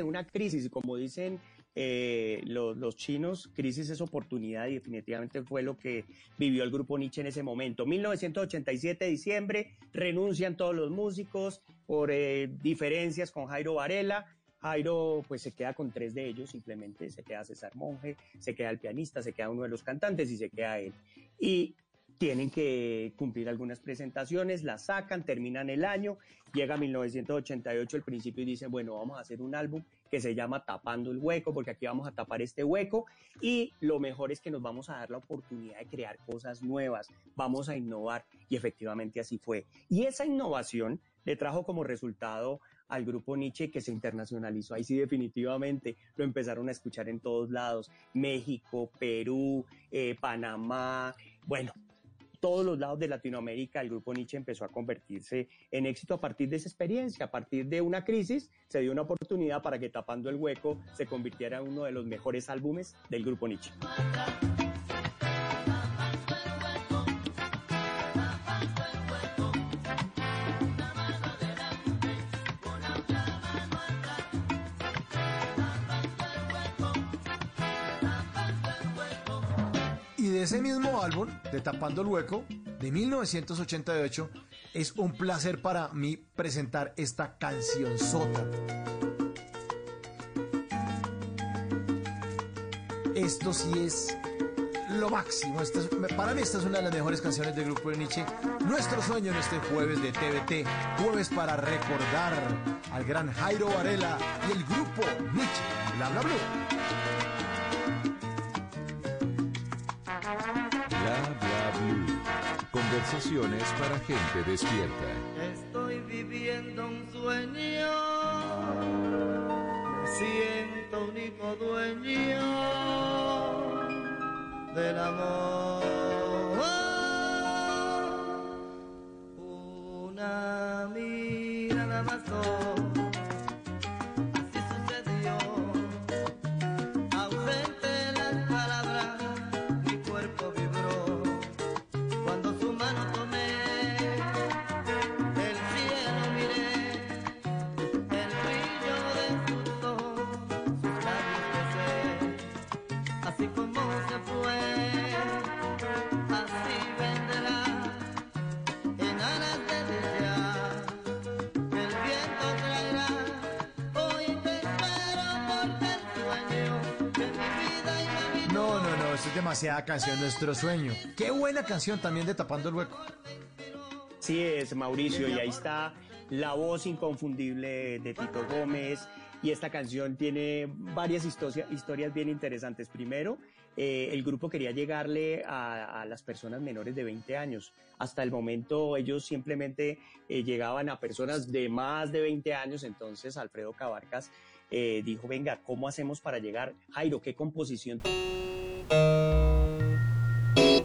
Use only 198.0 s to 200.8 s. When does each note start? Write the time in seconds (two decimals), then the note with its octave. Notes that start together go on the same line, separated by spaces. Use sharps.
198.05 F#3
198.91 D#3
199.32 B1
199.80 A#2
200.57 E3 F#3 C4 C#4 G#4 E5